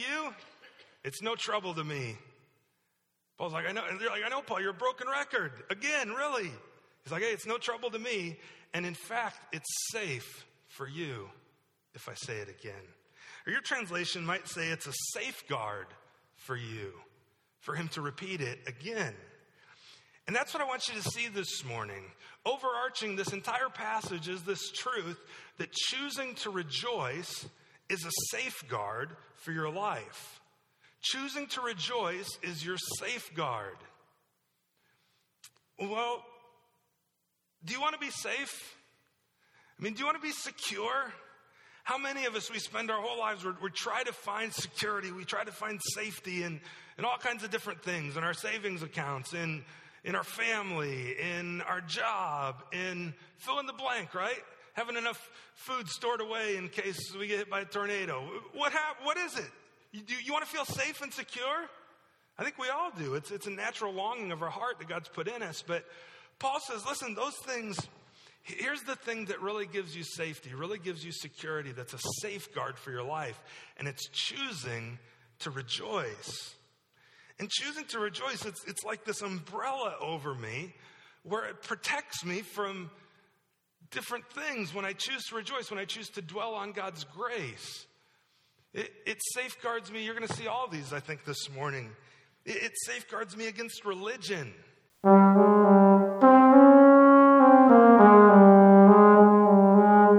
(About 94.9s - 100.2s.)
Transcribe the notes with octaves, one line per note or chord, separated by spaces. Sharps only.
G3
G#3
G3
C4
C#4
C4
A#3
G#3
G3
G#3
G#3
G3
G#3